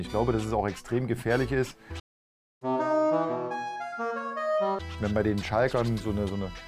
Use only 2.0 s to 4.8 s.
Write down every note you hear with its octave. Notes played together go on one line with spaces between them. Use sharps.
C3
D#4
E3
B2
G#5
F5
A#3
C#5
D#5
G3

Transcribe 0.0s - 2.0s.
Ich glaube, dass es auch extrem gefährlich ist,